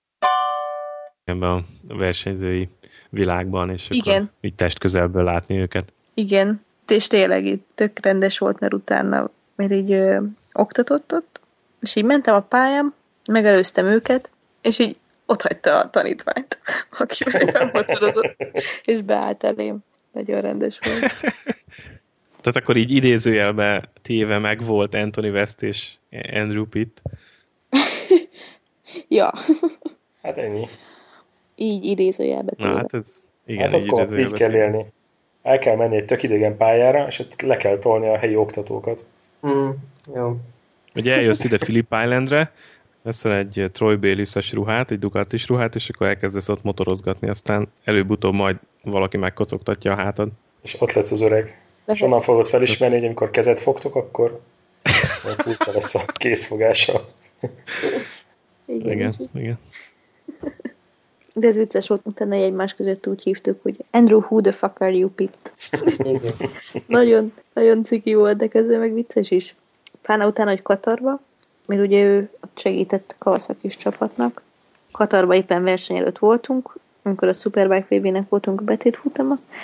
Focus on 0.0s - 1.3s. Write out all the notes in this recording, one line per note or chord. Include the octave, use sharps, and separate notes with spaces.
D5 F#5 C6 D6